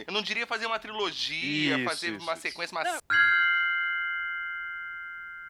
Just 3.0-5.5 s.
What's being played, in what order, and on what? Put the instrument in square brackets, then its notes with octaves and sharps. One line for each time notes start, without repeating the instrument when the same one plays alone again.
[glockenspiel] F6 G6 G#6 C7 F#7